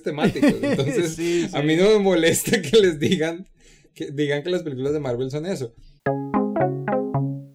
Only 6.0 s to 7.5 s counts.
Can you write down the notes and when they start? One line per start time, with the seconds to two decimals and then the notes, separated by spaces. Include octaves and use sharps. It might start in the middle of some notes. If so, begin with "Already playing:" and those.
6.06 C#3 G#4
6.34 G#3 C4
6.56 E4
6.60 C#3 F#4
6.88 G#3 C4
7.14 C#3